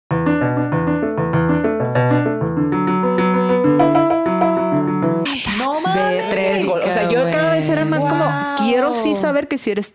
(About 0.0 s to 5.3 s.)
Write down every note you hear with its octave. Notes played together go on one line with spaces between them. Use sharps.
E2
D4
B2
D4
E2
D4
A3
E2
E2
D4
A3
B2
B2
D4
A3
E2
D3
F#3
F#3
B3
F#3
B3
B3
D3
E4
E4
E4
F#3
E4
F#3
D3
F#3
E3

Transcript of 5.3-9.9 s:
ta. No mames. De tres golpes. O sea, yo cada vez era más como, quiero sí saber que si sí eres